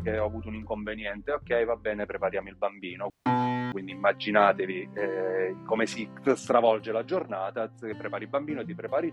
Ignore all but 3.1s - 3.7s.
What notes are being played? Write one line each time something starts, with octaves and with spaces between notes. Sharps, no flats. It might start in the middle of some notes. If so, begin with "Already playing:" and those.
B2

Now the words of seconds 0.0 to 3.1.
che ho avuto un inconveniente. Ok, va bene, prepariamo il bambino.